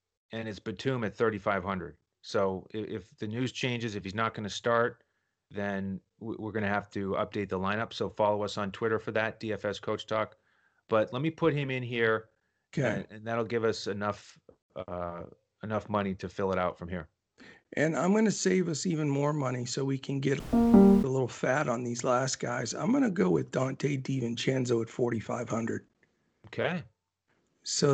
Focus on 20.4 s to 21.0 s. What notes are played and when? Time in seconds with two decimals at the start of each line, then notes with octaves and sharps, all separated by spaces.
20.53 A#3
20.74 G3